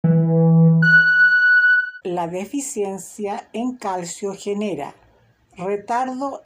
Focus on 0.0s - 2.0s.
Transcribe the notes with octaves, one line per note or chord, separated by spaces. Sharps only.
E3
F#6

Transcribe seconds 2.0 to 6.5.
la deficiencia en calcio genera retardo